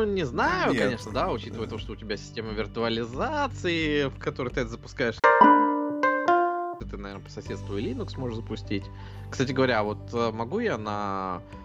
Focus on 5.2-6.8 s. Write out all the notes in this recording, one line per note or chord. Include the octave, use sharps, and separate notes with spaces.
A#4 C5 D5
D4 B5
C5
F4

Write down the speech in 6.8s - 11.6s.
и ты, наверное, по соседству и Linux можешь запустить. Кстати говоря, вот э, могу я на